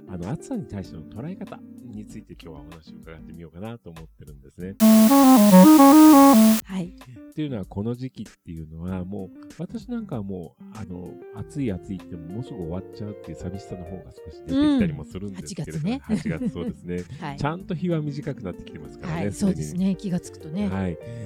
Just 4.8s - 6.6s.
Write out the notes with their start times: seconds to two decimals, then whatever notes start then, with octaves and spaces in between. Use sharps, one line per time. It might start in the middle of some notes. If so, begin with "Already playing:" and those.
Already playing: A3
5.10 C#4
5.24 C4
5.37 G#3
5.51 F#3
5.65 D#4
5.79 C#4
5.93 D#4
6.13 C#4
6.34 A3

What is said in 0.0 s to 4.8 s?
あの、暑さに対しての捉え方について今日はお話を伺ってみようかなと思ってるんですね。